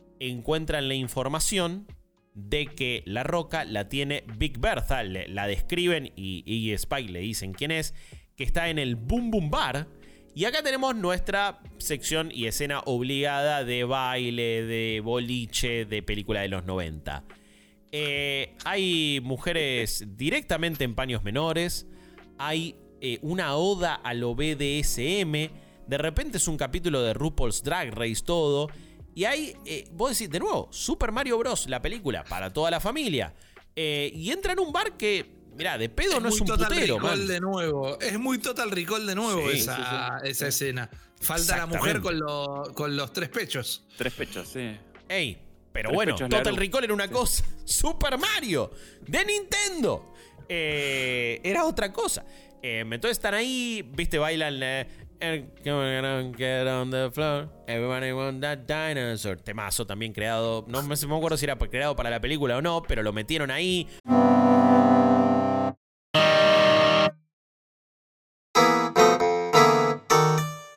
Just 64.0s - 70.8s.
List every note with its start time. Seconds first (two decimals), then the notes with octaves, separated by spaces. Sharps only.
64.07 G2 C3 B3 C4
66.15 D#3 G3 D#5
68.55 E3 A#3 B3 E4 G#4
68.96 F2 B2 F3 A3 D#5
69.20 F2
69.53 D3 E3 A#3 B3 E4 G#4
70.10 D#3 F#4 A4 D5
70.38 D5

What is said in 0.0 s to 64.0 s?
encuentran la información de que la roca la tiene Big Bertha, la describen y Spike le dicen quién es, que está en el Boom Boom Bar. Y acá tenemos nuestra sección y escena obligada de baile, de boliche, de película de los 90. Eh, hay mujeres directamente en paños menores. Hay eh, una oda a lo BDSM. De repente es un capítulo de RuPaul's Drag Race todo. Y hay, eh, vos decís, de nuevo, Super Mario Bros. La película para toda la familia. y entra en un bar que Mirá, de pedo no es un total putero, recall de nuevo. Es muy Total Recall de nuevo Sí, esa, esa escena. Falta la mujer con, lo- con los tres pechos. Tres pechos, sí. Ey, pero Tres bueno, Total. Recall era una cosa. Super Mario de Nintendo. Eh, era otra cosa. Eh, entonces están ahí, viste, bailan. eh, Get on the floor. Everybody want that dinosaur. Temazo también creado. No me, acuerdo si era creado para la película o no, pero lo metieron ahí.